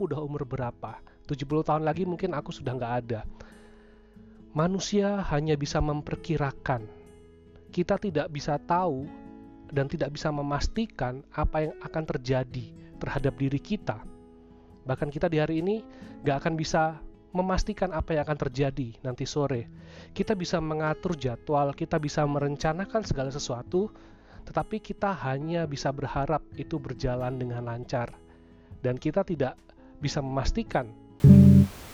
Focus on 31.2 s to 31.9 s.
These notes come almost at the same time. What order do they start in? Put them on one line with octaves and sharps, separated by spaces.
C#3 F#2 G3